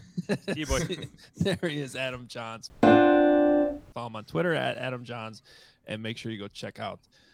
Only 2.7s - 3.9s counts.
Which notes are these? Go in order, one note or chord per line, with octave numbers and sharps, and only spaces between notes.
C4 D4 F4 F#5